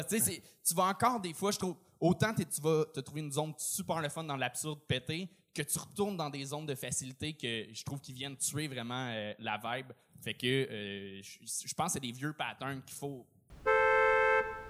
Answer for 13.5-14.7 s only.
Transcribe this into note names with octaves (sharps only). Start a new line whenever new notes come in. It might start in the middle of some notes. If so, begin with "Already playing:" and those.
A4 C5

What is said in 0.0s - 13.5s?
Tu sais, c'est- tu vas encore des fois, je trouve, autant tu vas te trouver une zone super le fun dans l'absurde pété, que tu retournes dans des zones de facilité que je trouve qui viennent tuer vraiment euh, la vibe. Fait que euh, je je pense que c'est des vieux patterns qu'il faut